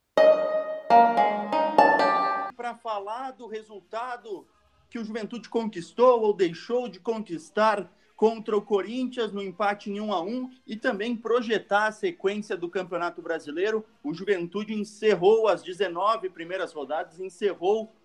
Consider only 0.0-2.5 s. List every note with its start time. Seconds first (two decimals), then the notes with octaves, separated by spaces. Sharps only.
0.17 D#5
0.90 A#3
1.17 G#3
1.52 D#4
1.78 A5
1.99 G4